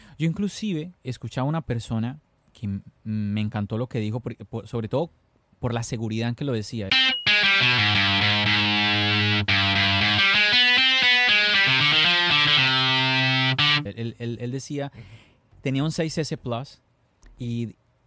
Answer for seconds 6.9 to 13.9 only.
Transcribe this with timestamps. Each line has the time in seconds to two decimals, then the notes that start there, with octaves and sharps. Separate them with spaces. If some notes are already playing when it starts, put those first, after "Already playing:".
6.92 C4
7.27 G#3
7.44 G3
7.61 B2
7.78 G#2
7.95 G2
8.21 G#2
8.46 G#2
9.49 G2
9.76 G2
10.01 G#2
10.18 G3
10.35 G#3
10.52 B3
10.78 C4
11.03 B3
11.29 G#3
11.54 G3
11.67 C3
11.80 D3
11.93 D#3
12.05 F3
12.31 D3
12.48 D3
12.57 C3
13.59 D3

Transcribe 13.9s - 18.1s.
Él, él, decía, tenía un 6S Plus y,